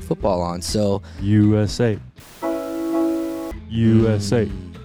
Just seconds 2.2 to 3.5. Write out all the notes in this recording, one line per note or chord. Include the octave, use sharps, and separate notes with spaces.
C#4 E4 B4 E5
C#4 E4 B4 E5